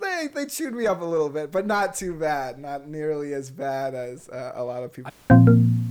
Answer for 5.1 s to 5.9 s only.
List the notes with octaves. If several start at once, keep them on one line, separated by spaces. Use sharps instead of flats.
A#2 F3 C4
A#3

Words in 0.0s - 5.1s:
They they chewed me up a little bit, but not too bad, not nearly as bad as uh, a lot of people.